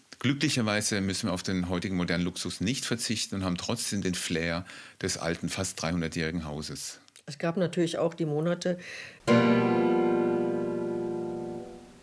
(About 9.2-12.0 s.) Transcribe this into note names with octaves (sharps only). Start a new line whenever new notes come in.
B2 F3 G3 A#3 B3 F4